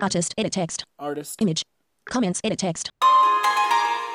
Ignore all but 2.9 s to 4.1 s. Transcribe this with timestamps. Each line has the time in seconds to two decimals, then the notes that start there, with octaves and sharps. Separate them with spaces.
3.02 D4 C6 D#6
3.23 F4 G#4
3.43 A#3 G#5 C6
3.57 G#5 C6
3.64 F4 G#4
3.71 A#5 D6
3.85 A#3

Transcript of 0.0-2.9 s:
Artist. Edit text. artist Image. Comments. Edit text.